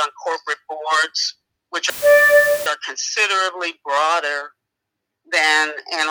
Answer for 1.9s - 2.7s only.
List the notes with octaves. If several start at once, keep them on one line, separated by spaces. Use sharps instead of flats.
D5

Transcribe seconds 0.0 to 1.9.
on corporate boards, which